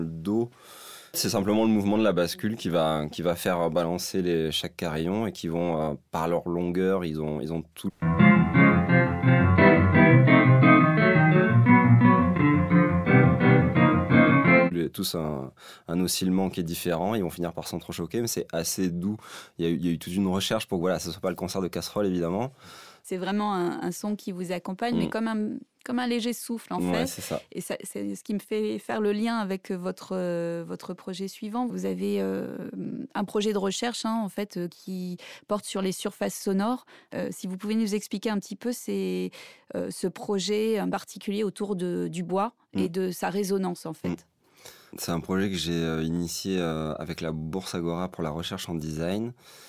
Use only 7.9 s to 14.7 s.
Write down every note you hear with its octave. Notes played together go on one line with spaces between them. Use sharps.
E2
C#3 F3 G#3
E2
C#3 F3 G#3
F2
C3 F3
F2
C3 F3
F#2
D#3 G3 B3 E4
F#2
D#3 G3 B3 E4
C3
F3 A3 C4 D#4
C3
F3 A3 C4 D#4
D#3
F#3 A3
D#3
F#3 A3
A#2
F#3 B3
A#2
F#3 B3
F2
F3
D3
F2
D3 F3
F2
C3 D#3 G3 B3
F2
C3 D#3 G3 B3
F2
C#3 F3 A#3 D#4
F2
C#3 F3 A#3 D#4
C#3
F3 A3 C4